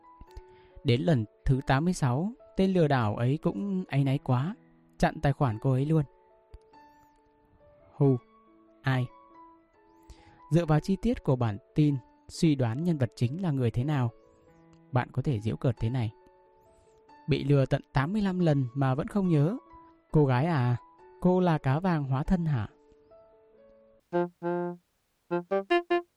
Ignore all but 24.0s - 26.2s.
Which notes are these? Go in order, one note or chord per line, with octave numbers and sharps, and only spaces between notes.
F3
F3
F3
G3
F4
F4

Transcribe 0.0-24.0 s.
Đến lần thứ 86, tên lừa đảo ấy cũng áy náy quá, chặn tài khoản cô ấy luôn. Who? Ai? Dựa vào chi tiết của bản tin, suy đoán nhân vật chính là người thế nào. Bạn có thể giễu cợt thế này. Bị lừa tận 85 lần mà vẫn không nhớ. Cô gái à, cô là cá vàng hóa thân hả?